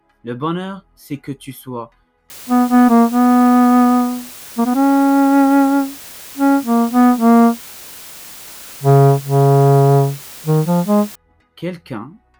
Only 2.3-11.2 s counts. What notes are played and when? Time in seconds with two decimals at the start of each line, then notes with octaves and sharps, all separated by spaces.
2.50 B3
2.70 B3
2.90 A#3
3.10 B3
4.58 A#3
4.66 B3
4.75 C#4
6.38 C#4
6.65 A#3
6.92 B3
7.19 A#3
8.83 C#3
9.24 C#3
10.46 D#3
10.66 F3
10.87 G#3